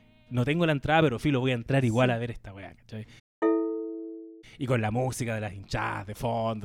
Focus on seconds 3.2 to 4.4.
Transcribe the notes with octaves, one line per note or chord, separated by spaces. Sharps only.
E4 A4 E5